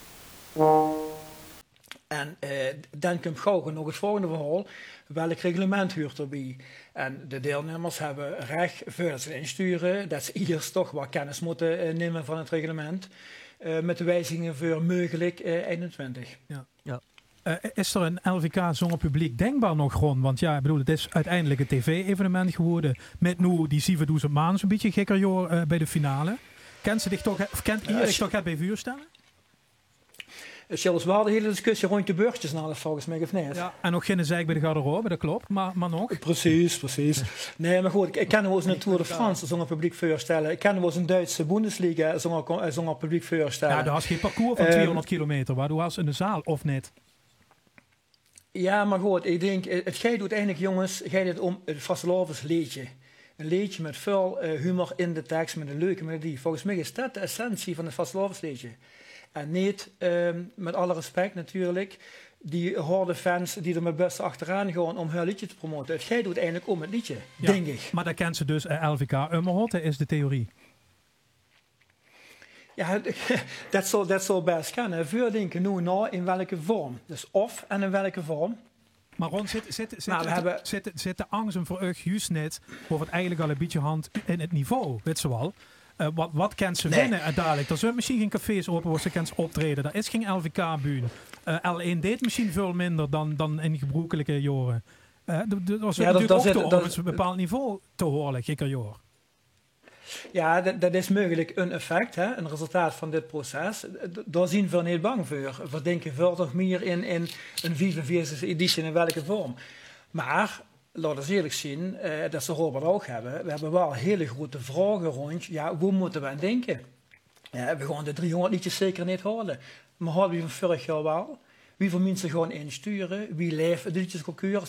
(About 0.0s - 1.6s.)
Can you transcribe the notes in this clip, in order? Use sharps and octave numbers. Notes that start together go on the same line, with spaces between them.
D#3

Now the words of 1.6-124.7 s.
En dan komt gauw nog het volgende verhaal. Welk reglement huurt erbij? En de deelnemers hebben recht, voordat ze insturen, dat ze eerst toch wat kennis moeten uh, nemen van het reglement. Uh, met de wijzigingen voor mogelijk 21. Ja. ja. is er een LVK zonder publiek denkbaar nog gewoon? Want ja, ik bedoel, het is uiteindelijk een tv-evenement geworden. Met nu die 7000 maanden zo'n beetje gekker joh, bij de finale. Kent ze dich toch, of kent iedereen zich toch het bij vuur stellen? Zelfs wel de hele discussie rond de burgers nou, volgens mij of niet. Ja, en nog geen zeik bij de garderobe, dat klopt, maar, maar nog. Precies, precies. Nee, maar goed, ik, ik kan wel eens een Tour de France zonder publiek voorstellen. Ik kan wel eens een Duitse Bundesliga zonder, eh, zonder publiek voorstellen. Ja, daar was geen parcours van 200 ehm, kilometer, waar du was in de zaal, of niet? Ja, maar goed, ik denk, eh, het gaat uiteindelijk, jongens, gaat het om het vastelovens leedje. Een leedje met veel humor in de tekst, met een leuke melodie. Volgens mij is dat de essentie van het vastelovensleedje. En niet, um, met alle respect natuurlijk, die horde fans die er met best achteraan gaan om hun liedje te promoten. Het gaat uiteindelijk om het liedje, denk ik. Maar dat kent ze dus uh, LVK Ummerhotte, is de theorie. Ja, dat zal, dat zal best kunnen. Voordenken nu na in welke vorm. Dus of en in welke vorm. Maar Ron, zit, zit, zit, nou, hebben... zit, zit de angst voor u juist net over het eigenlijk al een beetje hand in het niveau, weet ze wel. Uh, wat, wat kan ze nee. winnen dadelijk? Er zijn misschien geen cafés open waar ze kan optreden. Er is geen LVK-buur. Uh, L1 deed misschien veel minder dan, dan in gebroekelijke jaren. Uh, er was ja, natuurlijk dat, ook op een bepaald niveau te horen, gekke jaar. Ja, dat, dat, is mogelijk een effect, hè, een resultaat van dit proces. Daar zien we niet bang voor. We denken veel toch meer in, in een 44e editie in welke vorm. Maar laten we eerlijk zien, uh, dat ze Robert ook hebben. We hebben wel hele grote vragen rond, ja, hoe moeten we aan denken? Ja, we gaan de 300 liedjes zeker niet houden. Maar hadden we van vorig jaar wel? Wie voor mensen gewoon insturen? Wie leeft de liedjescultuur?